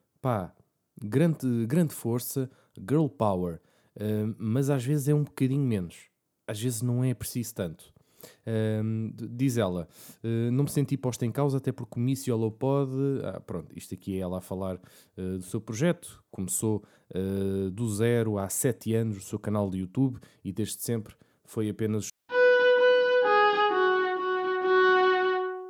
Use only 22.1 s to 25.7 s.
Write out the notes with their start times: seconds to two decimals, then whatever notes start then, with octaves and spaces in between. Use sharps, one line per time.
22.31 B4
22.77 B4
23.24 G#4
23.71 F#4
24.17 F#4
24.63 F#4